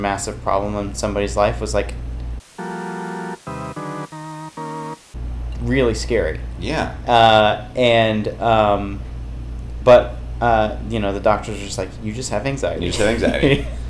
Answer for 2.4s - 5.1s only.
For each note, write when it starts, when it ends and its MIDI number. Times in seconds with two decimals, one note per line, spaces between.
2.58 3.34 53
2.58 3.34 55
2.58 3.34 58
2.58 3.34 66
2.58 3.34 69
3.47 3.72 39
3.47 3.72 48
3.47 3.72 55
3.47 3.72 71
3.47 3.72 76
3.47 3.72 87
3.76 4.05 50
3.76 4.05 51
3.76 4.05 54
3.76 4.05 62
3.76 4.05 68
3.76 4.05 71
4.12 4.48 51
4.12 4.48 82
4.57 4.93 51
4.57 4.93 58
4.57 4.93 61
4.57 4.93 70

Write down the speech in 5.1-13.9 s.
really scary. Yeah. Uh, and um, but uh, you know the doctors are just like you just have anxiety. You just have anxiety,